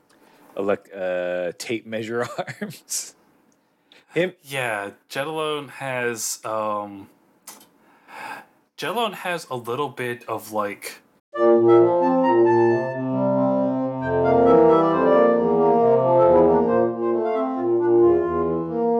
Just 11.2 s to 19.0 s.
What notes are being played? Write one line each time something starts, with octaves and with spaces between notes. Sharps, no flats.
A#2 D5
A#2
E5
F3
C4 A5
A#2 A#5
A#2 A5
C3
C3
G3
C4
C3
C3
F2 G5
A#3 F5
E3 E5
G3 E5
D5
F2 C5
D5
A#3
E2
A#3
C3
F3
A4
E2
E4
A#3
D4
A#2 C5
A#2
C5
A3
F5
C4 E5
A#2 F4
A#2 D4
E2 F4
E2
E3
A#3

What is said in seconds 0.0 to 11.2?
elect, uh, tape measure arms. Him, yeah, Jet Alone has um, Jet Alone has a little bit of like